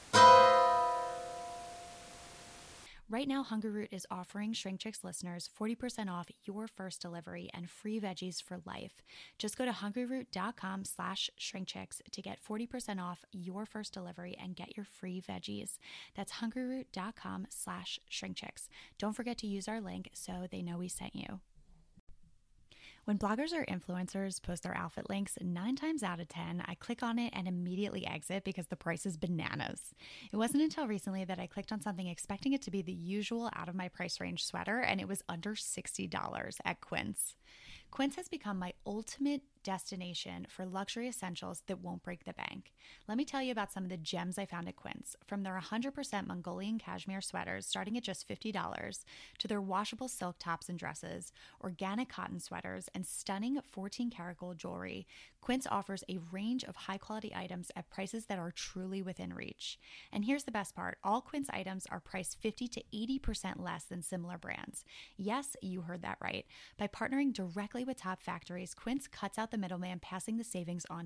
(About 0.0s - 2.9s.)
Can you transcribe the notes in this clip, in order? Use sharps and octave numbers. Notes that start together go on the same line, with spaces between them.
F4 B4 C5 D#5 E5